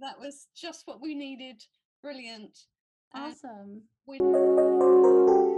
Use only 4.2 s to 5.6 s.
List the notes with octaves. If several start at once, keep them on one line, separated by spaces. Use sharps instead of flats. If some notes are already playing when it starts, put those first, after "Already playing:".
Already playing: G#3 C#4 F#4
C#5 D#5
C#5 D#5
C5 D5
A#4 C5
G4 A4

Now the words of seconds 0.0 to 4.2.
That was just what we needed. Brilliant. Awesome. And we